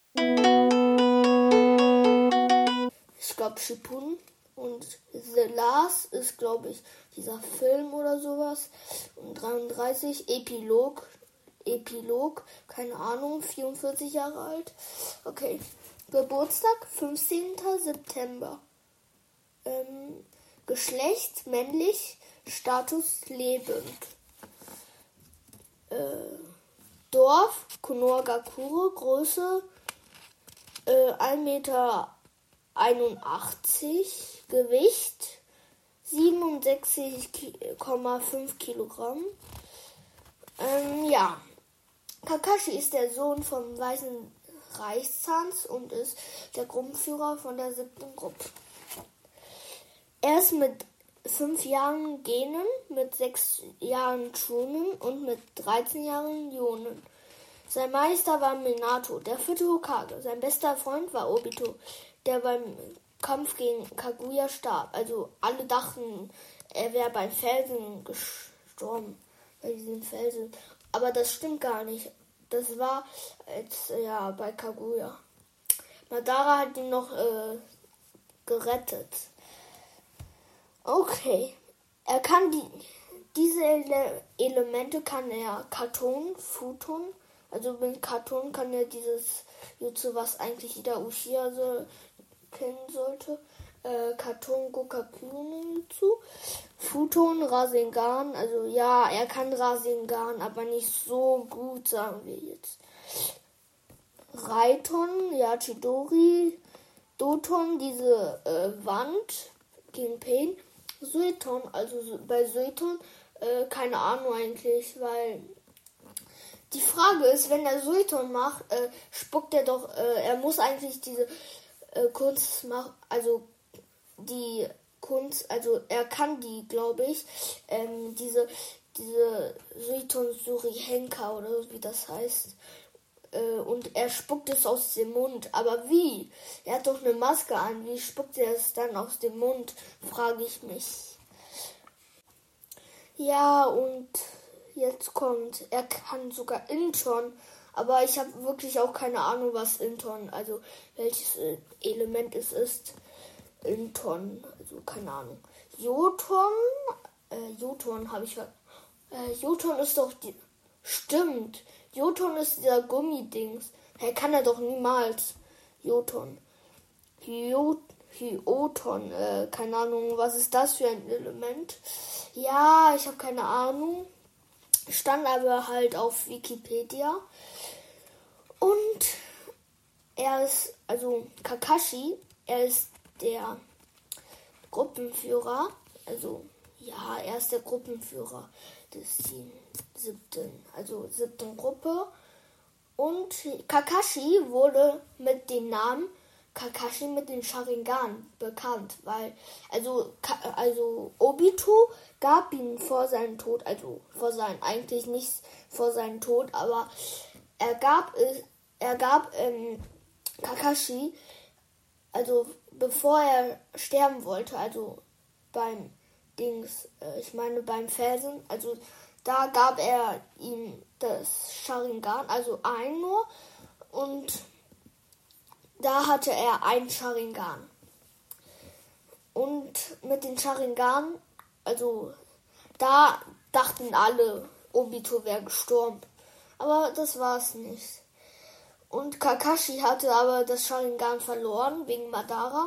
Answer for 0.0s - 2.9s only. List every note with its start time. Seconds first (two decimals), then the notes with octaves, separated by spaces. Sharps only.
0.17 B3 E4
0.37 A4
0.44 F#4
0.71 A4
0.98 B4
1.24 C#5
1.51 A4
1.78 C#5
2.04 A4
2.31 B3 F#4
2.49 F#4
2.67 B4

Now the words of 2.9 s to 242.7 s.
ich glaube Shippuden. Und The Last ist glaube ich dieser Film oder sowas. Und 33 Epilog. Epilog, keine Ahnung, 44 Jahre alt. Okay. Geburtstag 15. September. Ähm, Geschlecht männlich, Status lebend. Äh, Dorf Konohagakure, Größe äh, 1,81 Meter, Gewicht 67,5 Kilogramm. Ähm, ja, Kakashi ist der Sohn vom weißen Reichszahns und ist der Gruppenführer von der siebten Gruppe. Er ist mit fünf Jahren Genen, mit sechs Jahren Chunin und mit 13 Jahren Jonen. Sein Meister war Minato, der vierte Hokage. Sein bester Freund war Obito, der beim Kampf gegen Kaguya starb. Also alle dachten, er wäre beim Felsen gestorben, bei diesem Felsen. Aber das stimmt gar nicht. Das war als, ja, bei Kaguya. Madara hat ihn noch äh, gerettet. Okay. Er kann die, diese Ele Elemente kann er Karton, Futon, also mit Karton kann er dieses Jutsu, was eigentlich jeder Uchiha so kennen sollte, äh, Karton Gokakyunin Jutsu, Futon Rasengan, also ja, er kann Rasengan, aber nicht so gut, sagen wir jetzt. Reiton, ja, Chidori, Doton, diese äh, Wand gegen Pain Sueton, also bei Sueton, äh, keine Ahnung eigentlich, weil die Frage ist, wenn er Sueton macht, äh, spuckt er doch, äh, er muss eigentlich diese äh, Kunst machen, also die Kunst, also er kann die, glaube ich, ähm, diese, diese Sueton Surihenka oder wie das heißt, äh, und er spuckt es aus dem Mund. Aber wie? Er hat doch eine Maske an. Wie spuckt er es dann aus dem Mund? Frage ich mich. Ja, und jetzt kommt, er kann sogar Inton. Aber ich habe wirklich auch keine Ahnung, was Inton, also welches äh, Element es ist. Inton, also keine Ahnung. Joton, äh, Joton habe ich. Äh, Joton ist doch die. Stimmt. Joton ist dieser Gummidings. Er kann er doch niemals. Joton. Jot Hyoton. Äh, keine Ahnung, was ist das für ein Element? Ja, ich habe keine Ahnung. Stand aber halt auf Wikipedia. Und er ist, also Kakashi, er ist der Gruppenführer. Also, ja, er ist der Gruppenführer des siebten, also siebten Gruppe. Und Kakashi wurde mit dem Namen Kakashi mit den Sharingan bekannt, weil also also Obito gab ihm vor seinem Tod, also vor seinem eigentlich nicht vor seinem Tod, aber er gab er gab ähm, Kakashi also bevor er sterben wollte, also beim Dings, äh, ich meine beim Felsen, also da gab er ihm das Sharingan, also ein nur und da hatte er einen Sharingan. Und mit den Sharingan, also da dachten alle, Obito wäre gestorben. Aber das war es nicht. Und Kakashi hatte aber das Sharingan verloren wegen Madara.